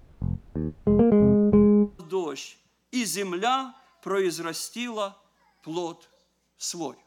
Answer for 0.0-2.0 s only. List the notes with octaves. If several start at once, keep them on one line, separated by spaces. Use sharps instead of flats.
F1
D#2
F1 G#3
A#3
G#3
F2 C3
F1 G#3